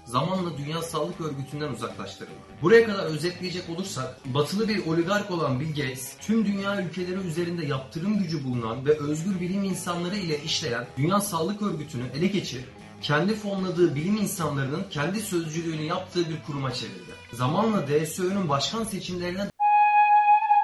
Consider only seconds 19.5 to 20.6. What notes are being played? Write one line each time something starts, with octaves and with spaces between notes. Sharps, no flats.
G#5
A5
G#5